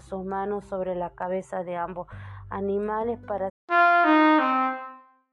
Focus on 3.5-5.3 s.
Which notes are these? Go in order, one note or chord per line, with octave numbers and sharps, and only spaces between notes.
F4
D#4
C4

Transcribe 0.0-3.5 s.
sus manos sobre la cabeza de ambos animales para